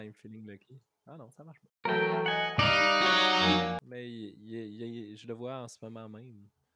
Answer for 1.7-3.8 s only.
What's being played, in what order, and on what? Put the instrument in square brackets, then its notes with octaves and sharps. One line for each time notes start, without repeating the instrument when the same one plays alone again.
[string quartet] E3 F#3 A3 [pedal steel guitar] A#4 G5
[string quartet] D#5 [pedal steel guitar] F#5 G#5
[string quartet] G3 F#6 [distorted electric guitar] D#4 [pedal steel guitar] D5 F5
[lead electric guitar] F#4 C#5
[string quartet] F2 A#3 G#5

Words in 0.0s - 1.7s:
I'm feeling lucky. Ah non, ça marche pas.